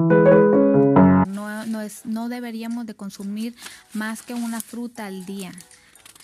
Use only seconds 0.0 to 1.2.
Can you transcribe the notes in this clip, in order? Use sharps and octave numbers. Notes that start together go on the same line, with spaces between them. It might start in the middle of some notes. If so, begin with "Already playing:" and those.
Already playing: E3
G#3 B4
C#5
G#3 B4
C#4
C#3
F#2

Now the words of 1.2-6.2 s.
No, no, es, no deberíamos de consumir más que una fruta al día.